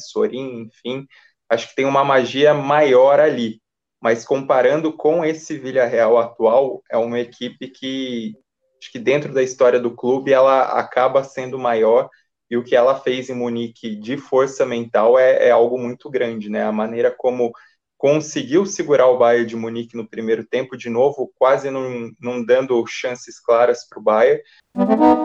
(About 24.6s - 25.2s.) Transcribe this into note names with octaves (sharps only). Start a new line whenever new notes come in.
G3 B3
A3 C4
B3 D#4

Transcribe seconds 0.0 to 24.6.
Sorin, enfim. Acho que tem uma magia maior ali. Mas comparando com esse Villarreal atual, é uma equipe que acho que dentro da história do clube ela acaba sendo maior e o que ela fez em Munique de força mental é, é algo muito grande, né? A maneira como conseguiu segurar o Bayern de Munique no primeiro tempo, de novo, quase não, não dando chances claras para o Bayern.